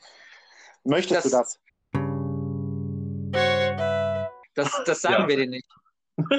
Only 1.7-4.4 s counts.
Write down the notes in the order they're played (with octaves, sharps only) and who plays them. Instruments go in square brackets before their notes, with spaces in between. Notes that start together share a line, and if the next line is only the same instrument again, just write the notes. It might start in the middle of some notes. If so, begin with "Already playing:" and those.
[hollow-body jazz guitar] G2 C#3
[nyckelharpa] F#4 C#5 [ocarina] C5
[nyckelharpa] B4 [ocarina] E5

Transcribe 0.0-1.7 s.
Möchtest Das- du das?